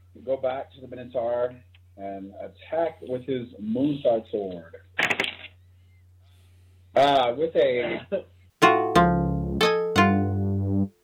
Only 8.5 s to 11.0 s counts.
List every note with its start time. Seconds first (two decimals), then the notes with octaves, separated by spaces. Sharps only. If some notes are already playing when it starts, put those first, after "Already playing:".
8.62 A2 F4 F#4
8.95 C#2 F3
9.61 A4 D#5 G#5
9.96 G2 F4 F#5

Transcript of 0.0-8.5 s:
go back to the Minotaur and attack with his Moonside Sword. Uh, with a